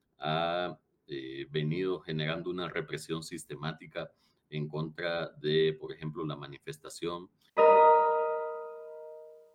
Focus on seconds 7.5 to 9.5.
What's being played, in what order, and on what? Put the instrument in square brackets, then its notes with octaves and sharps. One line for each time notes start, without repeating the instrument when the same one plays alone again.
[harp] A#4 D#5 B5